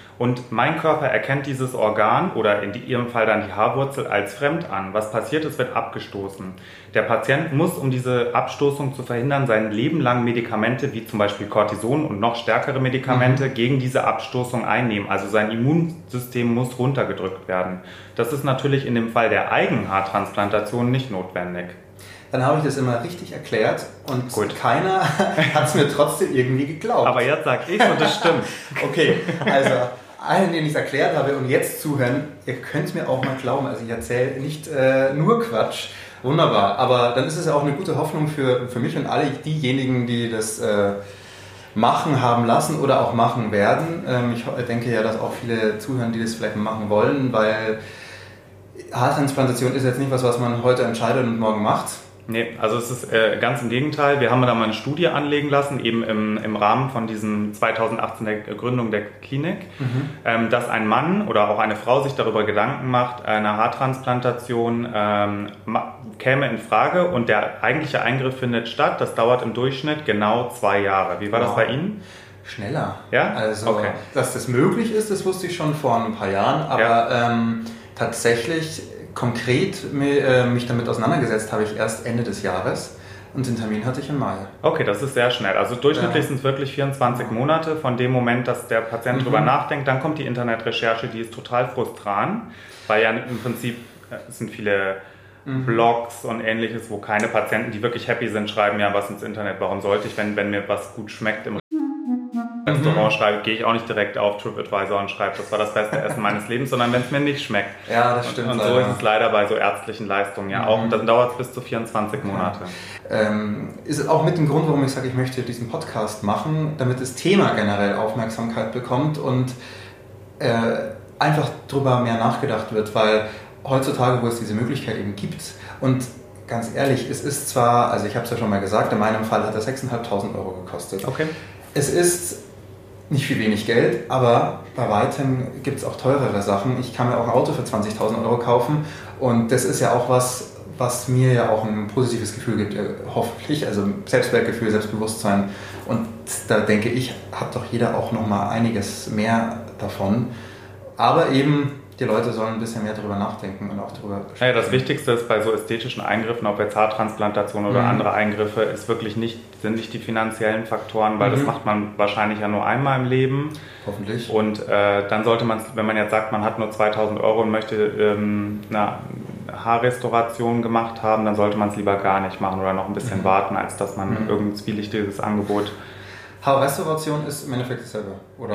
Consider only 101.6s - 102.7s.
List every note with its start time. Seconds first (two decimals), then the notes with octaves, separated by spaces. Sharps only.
101.72 D#4
101.80 C#4
102.06 B3
102.33 A#3